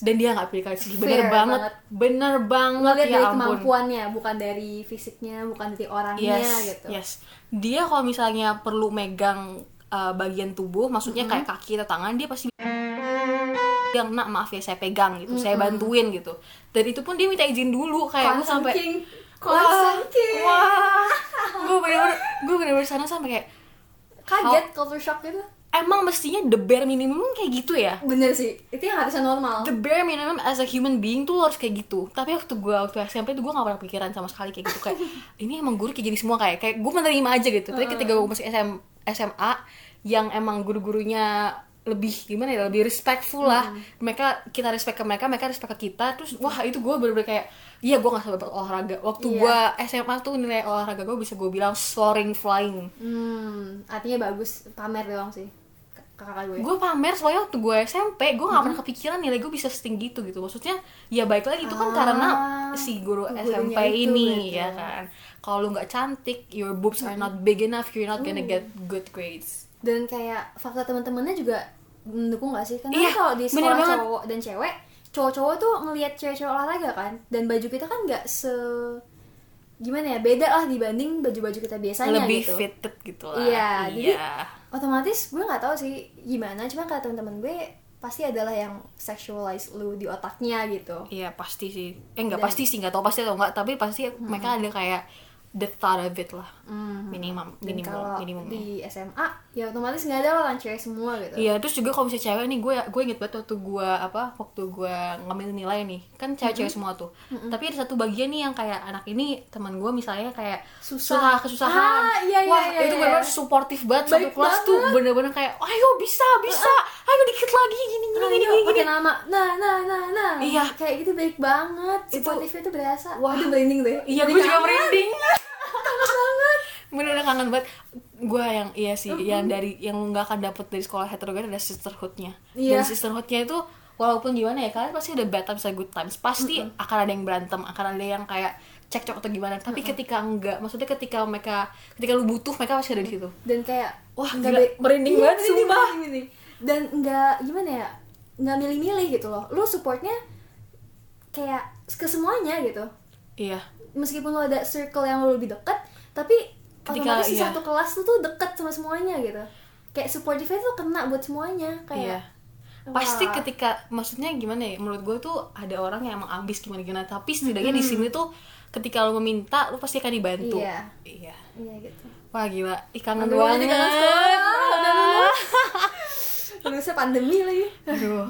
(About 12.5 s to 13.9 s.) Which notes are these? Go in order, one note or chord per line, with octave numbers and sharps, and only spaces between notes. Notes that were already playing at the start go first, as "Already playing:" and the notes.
A#3
C4
B4